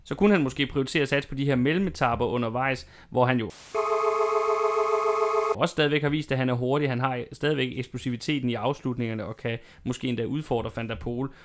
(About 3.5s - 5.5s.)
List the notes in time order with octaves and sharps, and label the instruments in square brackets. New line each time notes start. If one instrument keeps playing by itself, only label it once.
[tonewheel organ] G#4 A4 E5 C6 C#6 D#6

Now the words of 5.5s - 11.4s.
også stadigvæk har vist, at han er hurtig. Han har stadigvæk eksplosiviteten i afslutningerne og kan måske endda udfordre Van der Pol.